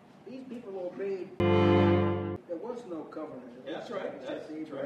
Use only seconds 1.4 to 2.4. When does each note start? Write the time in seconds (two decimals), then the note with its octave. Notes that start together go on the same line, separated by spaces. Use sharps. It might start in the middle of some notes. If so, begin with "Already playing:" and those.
Already playing: G2 D3 F3
1.50 A4